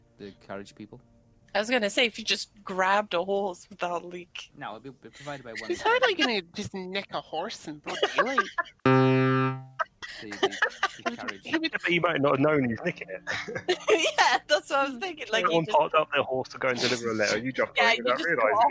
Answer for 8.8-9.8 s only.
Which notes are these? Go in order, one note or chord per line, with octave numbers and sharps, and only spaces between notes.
C3